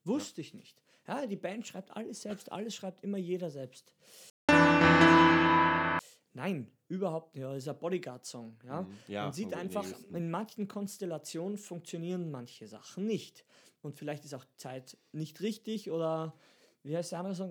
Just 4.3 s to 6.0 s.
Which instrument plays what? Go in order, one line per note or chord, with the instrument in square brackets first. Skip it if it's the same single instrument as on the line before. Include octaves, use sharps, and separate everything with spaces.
[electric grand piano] F2 E3 D4
F2 E3
E4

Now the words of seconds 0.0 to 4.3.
Wusste ich nicht. Ja, die Band schreibt alles selbst, alles schreibt immer jeder selbst.